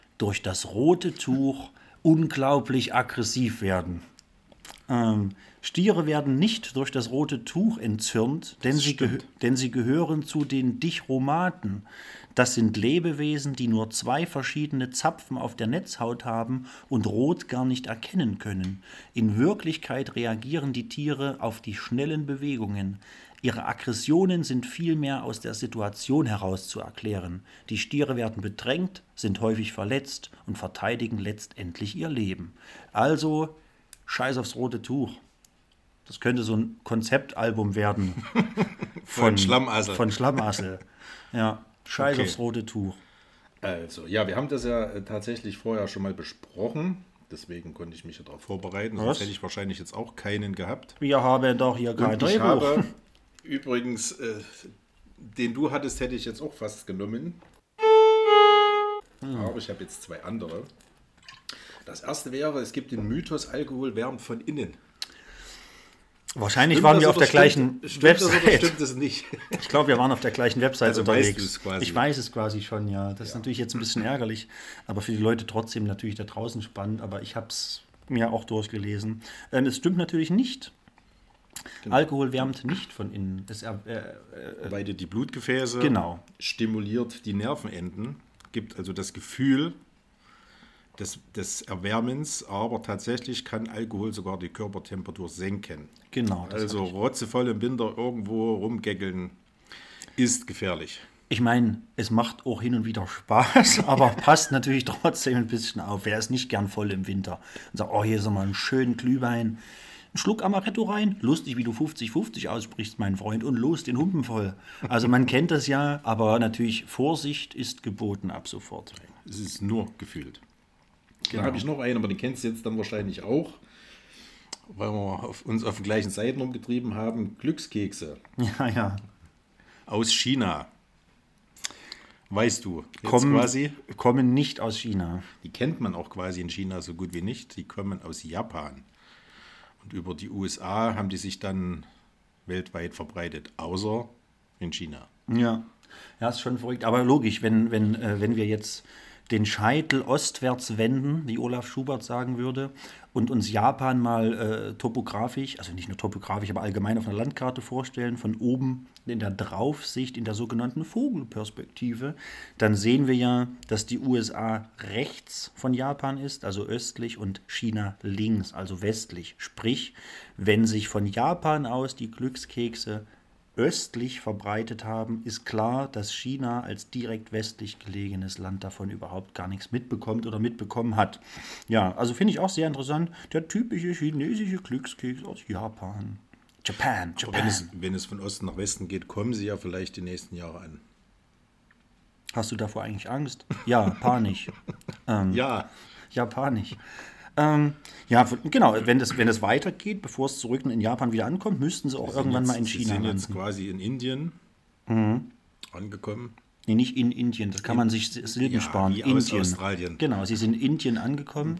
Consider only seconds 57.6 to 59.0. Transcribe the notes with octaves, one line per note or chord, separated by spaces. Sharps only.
A4
G#4